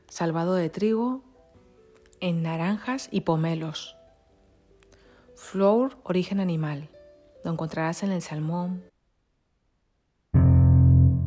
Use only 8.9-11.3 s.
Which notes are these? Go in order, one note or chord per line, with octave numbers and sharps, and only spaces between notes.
F2 C3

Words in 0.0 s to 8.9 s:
salvado de trigo, en naranjas y pomelos. Flour, origen animal. Lo encontrarás en el salmón,